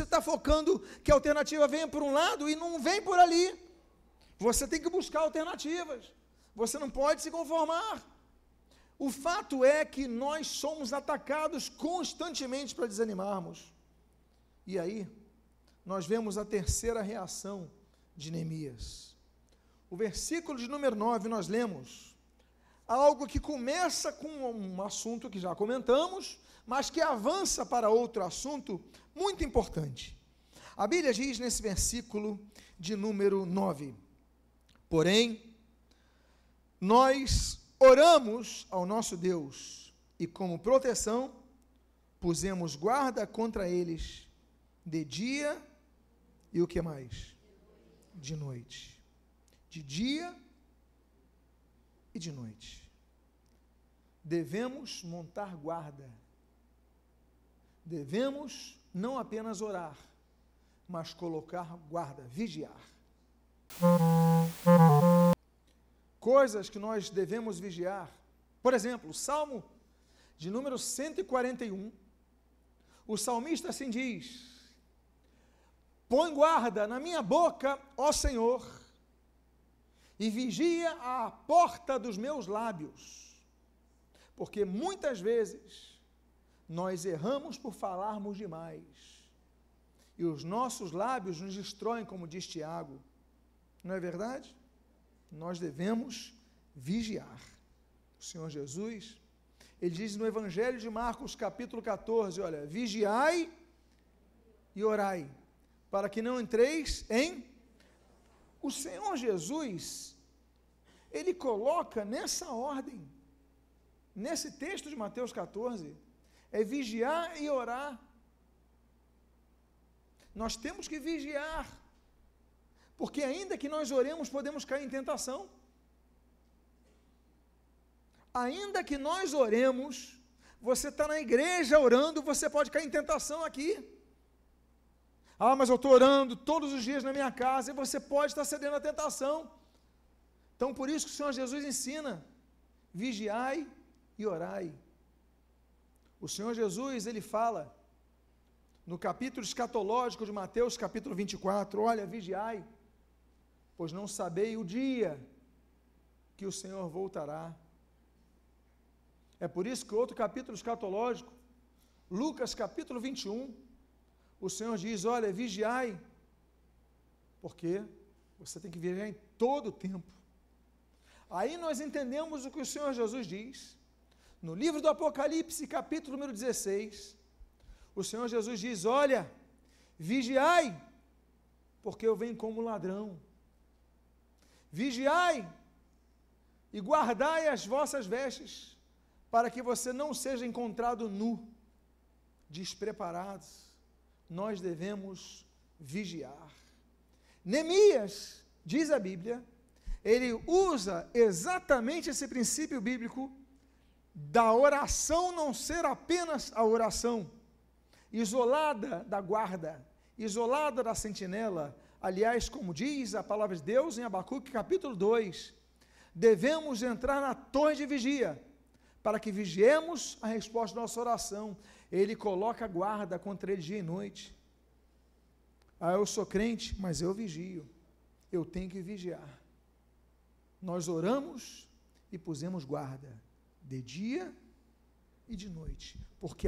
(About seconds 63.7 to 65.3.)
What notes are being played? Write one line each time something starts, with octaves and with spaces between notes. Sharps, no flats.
F3
E3
F3
E3
D3
F3